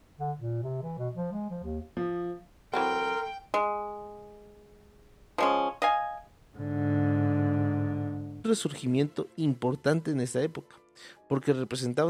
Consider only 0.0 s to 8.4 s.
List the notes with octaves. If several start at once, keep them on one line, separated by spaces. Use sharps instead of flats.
D3
A#2
C3
E3
B2
F3
G#3
F3
D#2
F3
E3 F#3 C4 A4 A#4 G5 C6
G#3
F3 G#3 C#4
D#5 F5 G#5
G#2 D3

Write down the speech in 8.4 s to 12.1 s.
resurgimiento importante en esta época, porque representaba